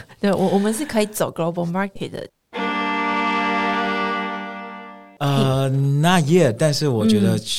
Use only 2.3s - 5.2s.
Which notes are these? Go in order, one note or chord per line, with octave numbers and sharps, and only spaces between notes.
G3 A#3 D4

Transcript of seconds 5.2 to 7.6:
呃，not yet，但是我觉得，